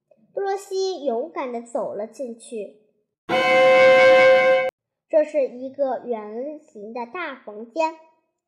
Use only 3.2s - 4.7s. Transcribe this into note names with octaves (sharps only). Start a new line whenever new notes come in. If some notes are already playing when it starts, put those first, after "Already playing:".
C5 F#5